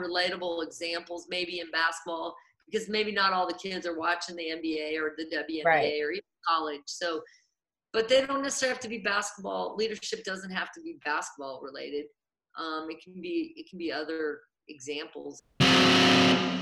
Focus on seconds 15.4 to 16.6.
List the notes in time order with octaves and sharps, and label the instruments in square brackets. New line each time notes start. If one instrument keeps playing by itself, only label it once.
[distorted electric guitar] F#3 C4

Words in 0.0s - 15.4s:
relatable examples, maybe in basketball, because maybe not all the kids are watching the NBA or the WNBA right. or even college. So, but they don't necessarily have to be basketball. Leadership doesn't have to be basketball related. Um, it can be, it can be other examples.